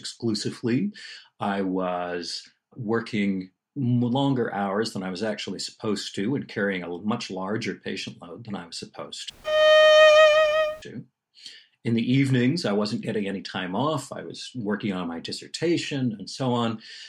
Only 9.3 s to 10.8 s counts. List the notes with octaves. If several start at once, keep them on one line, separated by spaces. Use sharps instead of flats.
D#5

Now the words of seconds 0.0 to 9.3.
exclusively. I was working longer hours than I was actually supposed to and carrying a much larger patient load than I was supposed